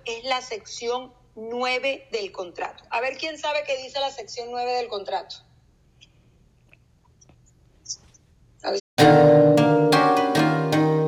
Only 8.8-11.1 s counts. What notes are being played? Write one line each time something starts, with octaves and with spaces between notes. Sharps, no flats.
B2 D3 D#3 F4 A#5
A#3
C#4 F#4 G4 A#4 C6
B4
D#3 A#3 F4
D#3